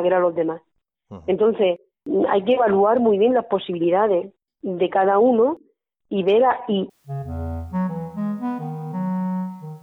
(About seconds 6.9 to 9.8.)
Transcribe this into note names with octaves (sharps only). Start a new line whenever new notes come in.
C#3
E2
F#3
E3
G#3
B3
D#3
F#3
D#3